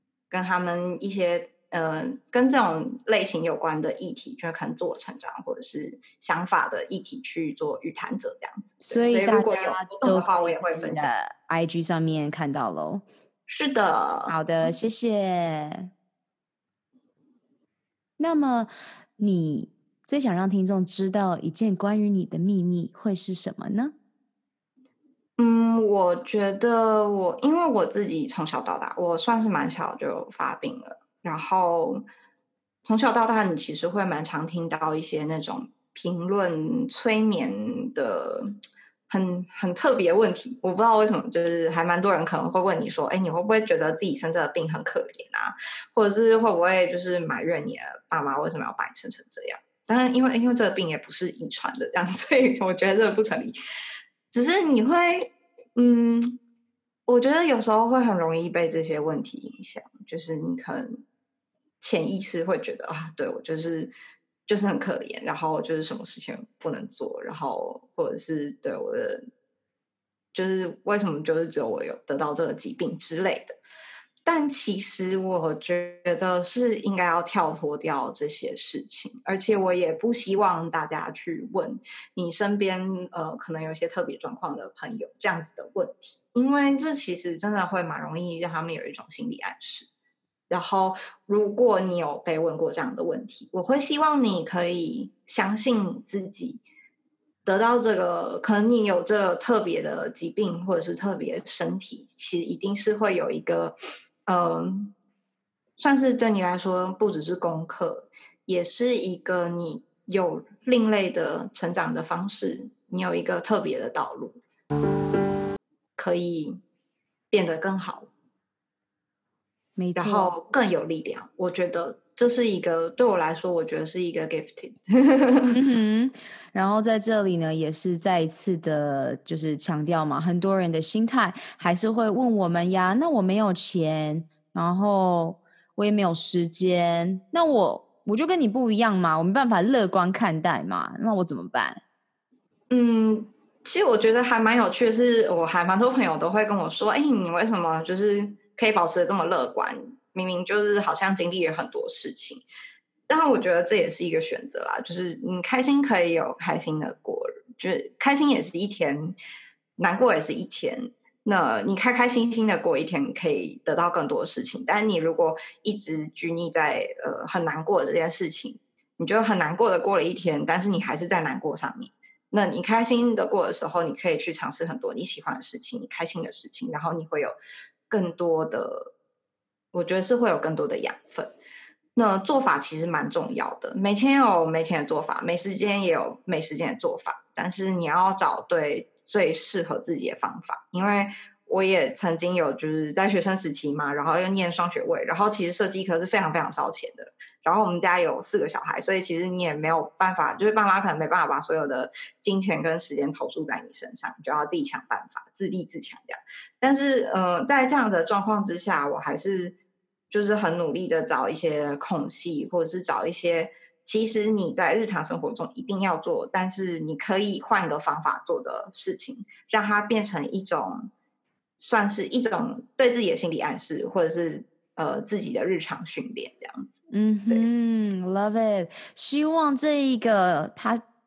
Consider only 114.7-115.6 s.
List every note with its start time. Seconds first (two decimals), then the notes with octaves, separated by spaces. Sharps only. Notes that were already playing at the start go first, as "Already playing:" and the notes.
Already playing: D2 D3
114.83 G3
115.14 G3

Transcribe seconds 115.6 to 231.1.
可以变得更好。没错。然后更有力量，我觉得这是一个对我来说，我觉得是一个哼，然后在这里呢，也是再一次的，就是强调嘛，很多人的心态还是会问我们呀，那我没有钱，然后我也没有时间，那我我就跟你不一样嘛，我没办法乐观看待嘛，那我怎么办？嗯，其实我觉得还蛮有趣的是，我还蛮多朋友都会跟我说，哎，你为什么就是？可以保持的这么乐观，明明就是好像经历了很多事情，但我觉得这也是一个选择啦。就是你开心可以有开心的过，就是开心也是一天，难过也是一天。那你开开心心的过一天，可以得到更多事情。但你如果一直拘泥在呃很难过的这件事情，你就很难过的过了一天，但是你还是在难过上面。那你开心的过的时候，你可以去尝试很多你喜欢的事情，你开心的事情，然后你会有。更多的，我觉得是会有更多的养分。那做法其实蛮重要的，没钱有没钱的做法，没时间也有没时间的做法，但是你要找对最适合自己的方法，因为。我也曾经有就是在学生时期嘛，然后又念双学位，然后其实设计科是非常非常烧钱的。然后我们家有四个小孩，所以其实你也没有办法，就是爸妈可能没办法把所有的金钱跟时间投注在你身上，你就要自己想办法，自立自强这样。但是，呃，在这样的状况之下，我还是就是很努力的找一些空隙，或者是找一些其实你在日常生活中一定要做，但是你可以换一个方法做的事情，让它变成一种。算是一种对自己的心理暗示，或者是呃自己的日常训练这样子。嗯哼，对，Love it。希望这一个他。